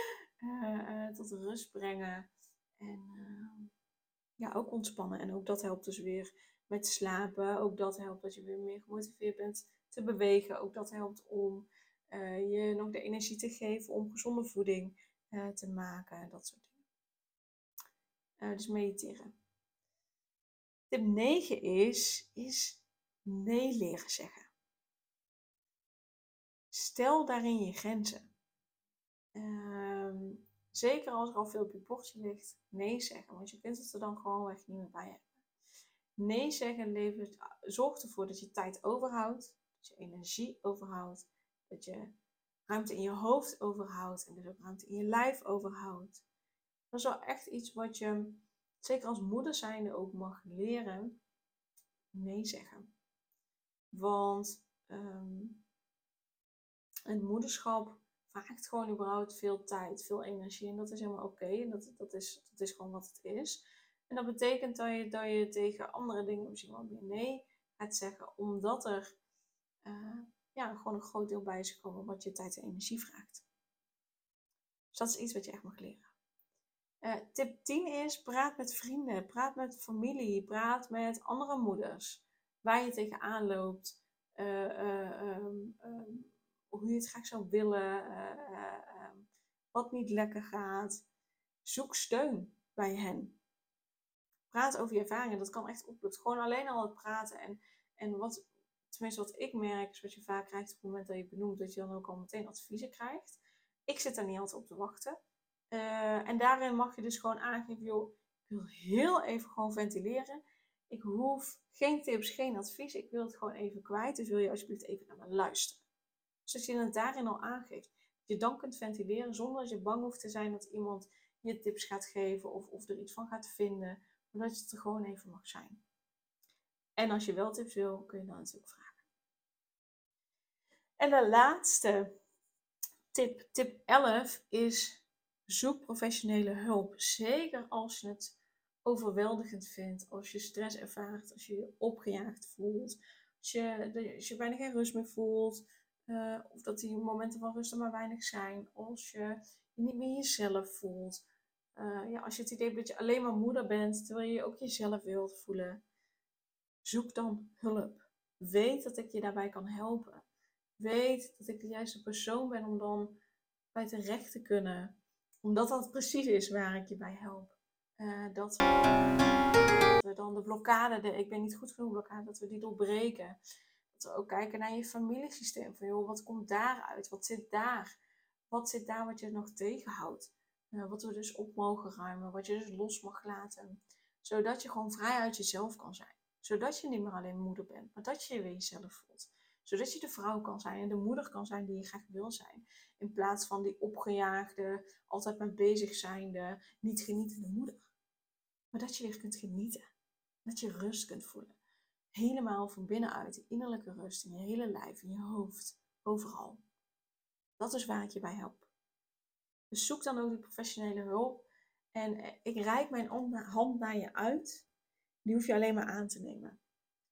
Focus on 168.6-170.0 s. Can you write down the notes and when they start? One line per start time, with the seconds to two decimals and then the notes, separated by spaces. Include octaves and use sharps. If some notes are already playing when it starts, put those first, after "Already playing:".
Already playing: G3 C#4 F4 C5
168.84 C3
169.19 G3 C#4 F4
169.54 A#2 A#4
169.68 G#4
169.81 G4